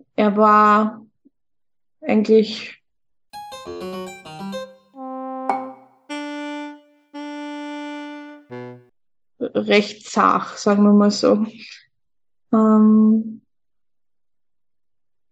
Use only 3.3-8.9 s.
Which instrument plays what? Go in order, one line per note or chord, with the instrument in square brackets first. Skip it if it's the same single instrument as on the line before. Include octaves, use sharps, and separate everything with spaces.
[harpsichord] G#5
C5
F2
F#3
F#3
G5
D#3
G3
C5
[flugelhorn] C4
[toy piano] G5
[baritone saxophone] D4
D4
B2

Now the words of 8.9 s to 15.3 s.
recht zart, sagen wir mal so. Ähm